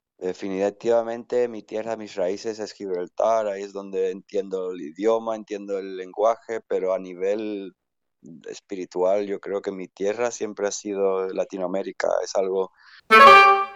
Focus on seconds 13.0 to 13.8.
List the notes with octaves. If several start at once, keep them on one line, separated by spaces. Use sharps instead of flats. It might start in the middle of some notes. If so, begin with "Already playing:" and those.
A3
C#5
G4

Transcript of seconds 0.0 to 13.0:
Definitivamente mi tierra, mis raíces es Gibraltar, ahí es donde entiendo el idioma, entiendo el lenguaje, pero a nivel espiritual yo creo que mi tierra siempre ha sido Latinoamérica, es algo